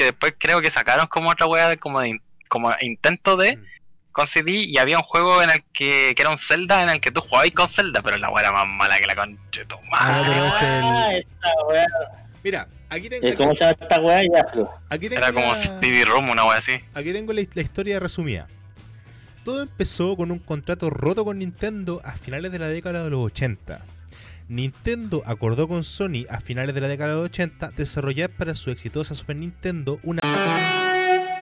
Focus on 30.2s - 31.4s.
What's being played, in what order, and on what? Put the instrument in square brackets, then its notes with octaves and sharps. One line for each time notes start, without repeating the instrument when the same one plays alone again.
[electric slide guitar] D3
G3
E3
F#4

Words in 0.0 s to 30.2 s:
después creo que sacaron como otra weá como de como intento de mm. con CD y había un juego en el que, que era un Zelda en el que tú jugabas con Zelda, pero la weá era más mala que la concha de tu madre. Ah, Mira, aquí tengo. ¿Cómo se llama esta weá? Aquí tengo Era como CD-ROM, una weá así. Aquí tengo la, historia resumida. Todo empezó con un contrato roto con Nintendo a finales de la década de los 80. Nintendo acordó con Sony a finales de la década de los 80 desarrollar para su exitosa Super Nintendo un